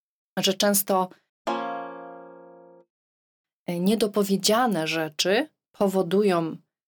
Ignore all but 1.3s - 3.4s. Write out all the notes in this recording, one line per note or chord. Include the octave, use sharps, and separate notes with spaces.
F3 A#3 C#4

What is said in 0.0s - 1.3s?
że często